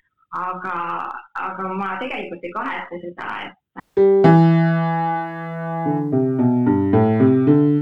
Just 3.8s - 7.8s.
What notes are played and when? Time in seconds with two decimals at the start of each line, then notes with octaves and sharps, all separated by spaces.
3.97 G3
4.24 E3
5.86 D3
6.12 C3
6.39 B2
6.66 G2
6.93 A2
7.20 C3
7.47 D3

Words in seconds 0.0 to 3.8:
aga, aga ma tegelikult ei kahetse seda, et,